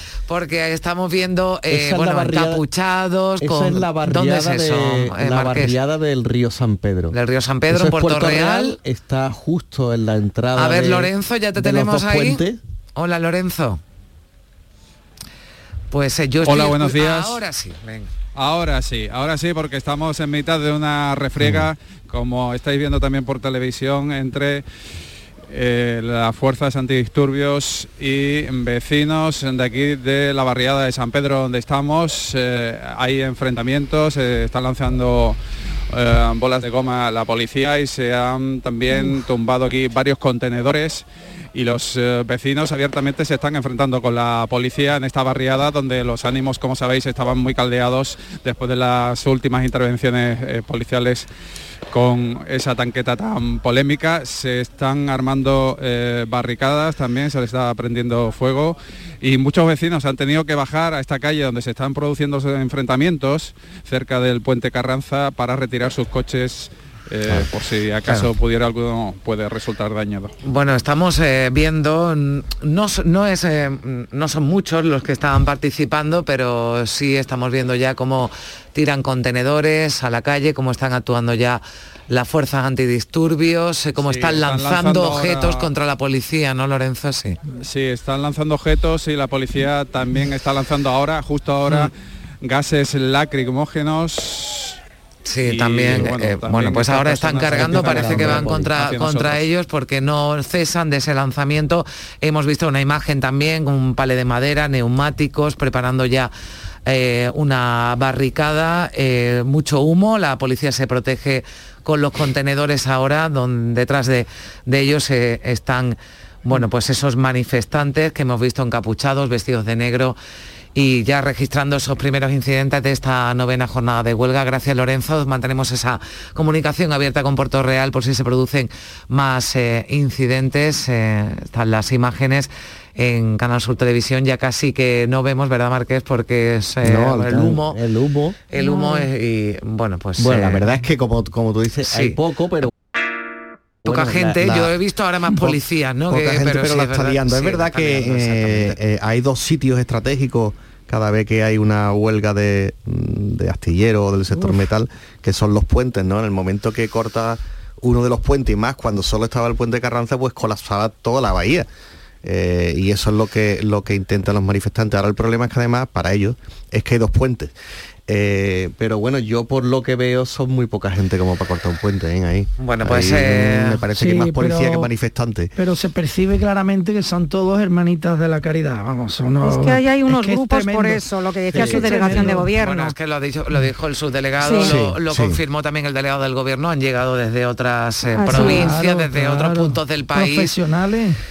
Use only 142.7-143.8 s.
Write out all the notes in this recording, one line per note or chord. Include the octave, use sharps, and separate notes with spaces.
A#3 D4 E4 F4 E5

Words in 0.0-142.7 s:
porque estamos viendo eh, bueno, encapuchados con la ¿Dónde es eso? Eh, la barriada del río San Pedro. Del río San Pedro, en Puerto, Real. Está justo en la entrada. A ver, Lorenzo, ya te tenemos ahí. Hola, Lorenzo. Pues eh, yo estoy... Hola, buenos días. Ahora sí, venga. Ahora sí, ahora sí, porque estamos en mitad de una refriega, como estáis viendo también por televisión, entre eh, las fuerzas antidisturbios y vecinos de aquí de la barriada de San Pedro donde estamos. Eh, hay enfrentamientos, se están lanzando eh, bolas de goma a la policía y se han también tumbado aquí varios contenedores y los eh, vecinos abiertamente se están enfrentando con la policía en esta barriada donde los ánimos, como sabéis, estaban muy caldeados después de las últimas intervenciones eh, policiales con esa tanqueta tan polémica. Se están armando eh, barricadas también, se les está prendiendo fuego y muchos vecinos han tenido que bajar a esta calle donde se están produciendo enfrentamientos cerca del puente Carranza para retirar sus coches eh, por si acaso pudiera algo puede resultar dañado. Bueno, estamos eh, viendo, no, no, es, eh, no son muchos los que estaban participando, pero sí estamos viendo ya cómo tiran contenedores a la calle, cómo están actuando ya las fuerzas antidisturbios, cómo están, lanzando, objetos contra la policía, ¿no, Lorenzo? Sí. Sí, están lanzando objetos y la policía también está lanzando ahora, justo ahora, mm. gases lacrimógenos Sí, también, eh, bueno, pues ahora están cargando, parece que van contra, contra ellos porque no cesan de ese lanzamiento. Hemos visto una imagen también, un pale de madera, neumáticos, preparando ya eh, una barricada, eh, mucho humo, la policía se protege con los contenedores ahora, donde detrás de, de ellos están, bueno, pues esos manifestantes que hemos visto encapuchados, vestidos de negro y ya registrando esos primeros incidentes de esta novena jornada de huelga. Gracias Lorenzo, mantenemos esa comunicación abierta con Puerto Real por si se producen más eh, incidentes. Eh, están las imágenes en Canal Sur Televisión ya casi que no vemos, ¿verdad Marqués? Porque es eh, el humo. El humo. El humo y bueno, pues... Bueno, la verdad es que como, como tú dices, hay poco, pero...